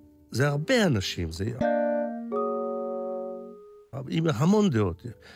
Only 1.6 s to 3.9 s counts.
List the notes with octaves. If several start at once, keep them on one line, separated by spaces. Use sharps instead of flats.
A#3 D4 D#5 F5 G6
F#3 G#4 D#6